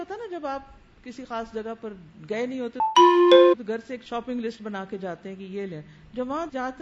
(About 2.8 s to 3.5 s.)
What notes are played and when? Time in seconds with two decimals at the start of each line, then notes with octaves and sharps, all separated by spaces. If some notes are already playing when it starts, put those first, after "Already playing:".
Already playing: A5
2.96 F4 B5
3.32 C5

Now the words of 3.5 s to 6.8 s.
تو گھر سے ایک شاپنگ لسٹ بنا کے جاتے ہیں کہ یہ لیں۔ جب وہاں جاتے